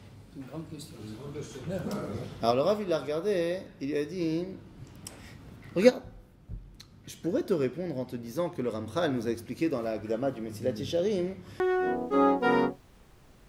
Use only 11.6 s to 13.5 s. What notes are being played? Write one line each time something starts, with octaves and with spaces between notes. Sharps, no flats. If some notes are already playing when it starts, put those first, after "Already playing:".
Already playing: F#4
F#2 E3 B3
G#2 F#3 C#4 G#4
C#2 C#3 F#3 B3 A#4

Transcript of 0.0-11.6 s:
C'est une grande question. Alors le Rav il l'a regardé, il lui a dit, regarde, je pourrais te répondre en te disant que le Ramchal nous a expliqué dans la Gdama du Messilat Yesharim